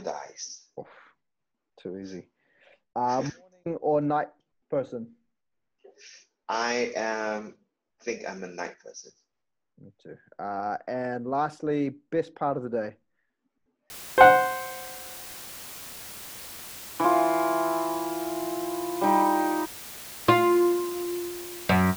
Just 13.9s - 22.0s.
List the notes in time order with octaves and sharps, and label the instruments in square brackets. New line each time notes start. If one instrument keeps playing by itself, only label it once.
[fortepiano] C5 F#5
[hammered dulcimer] E3 F4
G3 D#4
[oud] F4
F#2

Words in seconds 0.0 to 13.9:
dies. Oof, too easy. Uh, morning or night person? I am, think I'm a night person. Me too. Uh, and lastly, best part of the day.